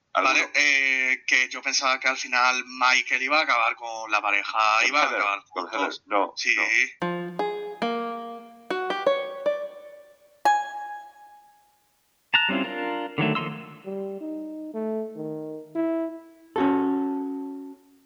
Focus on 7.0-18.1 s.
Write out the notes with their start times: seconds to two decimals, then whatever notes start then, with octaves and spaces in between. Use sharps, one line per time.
7.02 F3
7.39 G#4
7.82 A#3
8.70 F#4
8.90 G4
9.06 C#5
9.46 D5
10.45 G#5
12.34 A5 A#5 F#6
12.49 G3 C4 C#4 E4 F4
12.64 D4 F4 A#4
13.18 D3 D#3 F#3 A3
13.35 F3 A#3 D#4 C6 E6
13.85 G3
14.21 D#4
14.74 A3
15.16 D#3
15.75 E4
16.56 C#4 F#4 A4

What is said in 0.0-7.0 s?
Vale, eh, que yo pensaba que al final Michael iba a acabar con la pareja, iba a acabar con todos. No, sí,